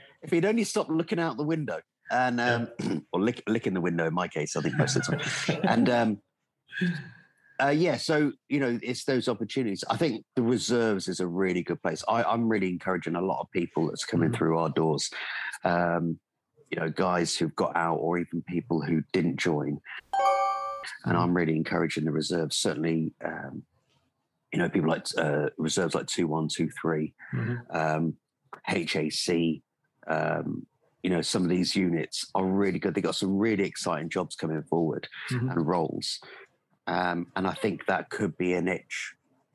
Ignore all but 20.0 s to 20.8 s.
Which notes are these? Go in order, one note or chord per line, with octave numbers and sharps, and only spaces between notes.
G5
C#5
D6